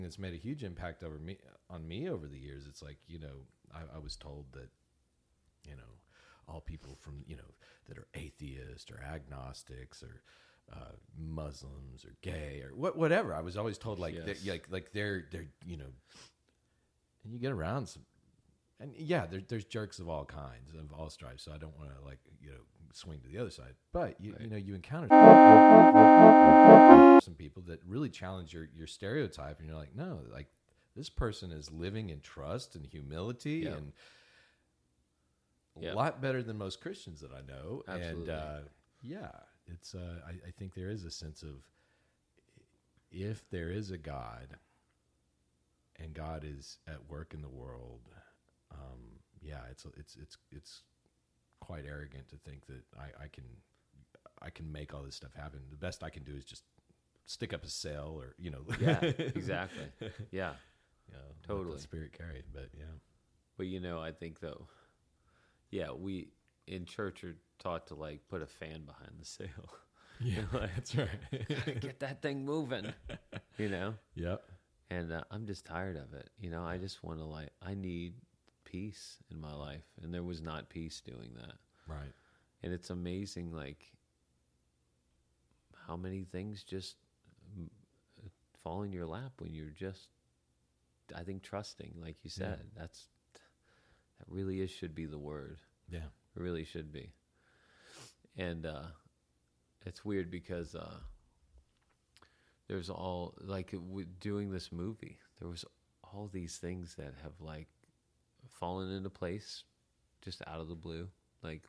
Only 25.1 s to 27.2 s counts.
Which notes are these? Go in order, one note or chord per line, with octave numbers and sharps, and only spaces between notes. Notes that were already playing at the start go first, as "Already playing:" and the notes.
Already playing: C4 D#4
D#3 F#3 A3
A2
F3 A3
A2 C4 D#4
F3 A3
D#2
D#3 F#3 A3
D#2 C#4 F4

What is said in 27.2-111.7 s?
some people that really challenge your your stereotype, and you're like, no, like this person is living in trust and humility, Yeah. and a Yeah. lot better than most Christians that I know. Absolutely. And uh, yeah, it's uh, I, I think there is a sense of if there is a God, and God is at work in the world. Um, yeah, it's it's it's it's quite arrogant to think that I, I can I can make all this stuff happen. The best I can do is just stick up a sail, or you know, Yeah. exactly. Yeah. let Totally. the spirit carry. But yeah, But you know, I think though, yeah, we in church are taught to like put a fan behind the sail. yeah, that's right. Get that thing moving. You know? yep. And uh, I'm just tired of it. You know, I just want to like I need peace in my life and there was not peace doing that. Right. And it's amazing like how many things just mm, fall in your lap when you're just I think trusting like you said. That's that really is should be the word. Yeah. It really should be. And uh, it's weird because uh, there's all like doing this movie, there was all these things that have like fallen into place just out of the blue, like